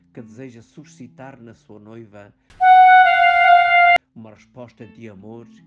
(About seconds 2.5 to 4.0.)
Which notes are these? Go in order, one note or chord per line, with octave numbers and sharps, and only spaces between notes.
F#5
F5
F#5
F5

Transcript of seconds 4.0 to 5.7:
uma resposta de amor